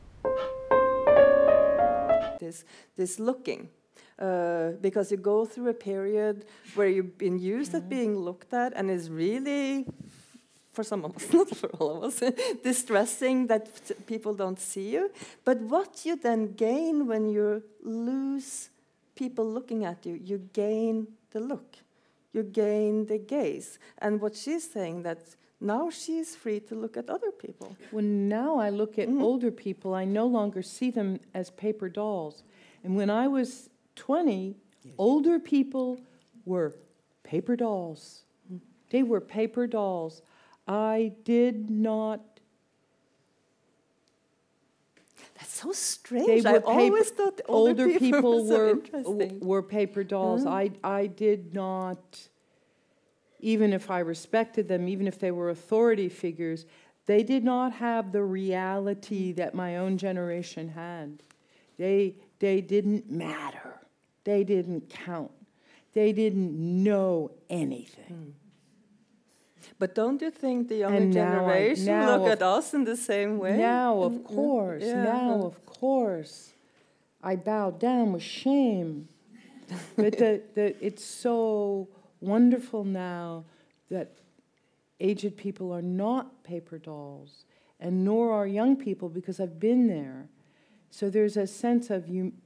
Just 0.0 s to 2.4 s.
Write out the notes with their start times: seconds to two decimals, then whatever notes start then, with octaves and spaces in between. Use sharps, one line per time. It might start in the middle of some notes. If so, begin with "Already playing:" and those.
0.25 C5
0.71 C5
1.07 D5
1.16 C#5
1.48 D#5
1.79 F5
2.09 E5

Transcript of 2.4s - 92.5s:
this this looking, uh, because you go through a period where you've been used at being looked at, and it's really, for some of us, not for all of us, distressing that people don't see you. But what you then gain when you lose people looking at you, you gain the look, you gain the gaze. And what she's saying that now she's free to look at other people. When now I look at Mhm. older people, I no longer see them as paper dolls. And when I was 20, older people were paper dolls. They were paper dolls. I did not, That's so strange. They I paper- always thought older, older people were, so were, paper dolls. Mhm. I, I did not, even if I respected them, even if they were authority figures, they did not have the reality that my own generation had. They, they didn't matter. They didn't count. They didn't know anything. But don't you think the younger I- generation now look at us in the same way? Now, of course, yeah, now, of course, I bow down with shame. but the, the, it's so wonderful now that aged people are not paper dolls and nor are young people because I've been there. So there's a sense of you.